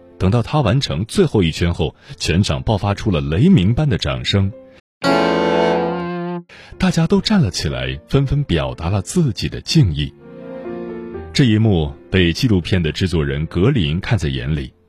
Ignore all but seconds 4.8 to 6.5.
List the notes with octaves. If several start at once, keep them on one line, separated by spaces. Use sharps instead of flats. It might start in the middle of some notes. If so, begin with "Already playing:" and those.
E2 F3 A3 C#4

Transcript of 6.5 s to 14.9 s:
大家都站了起来，纷纷表达了自己的敬意。这一幕被纪录片的制作人格林看在眼里，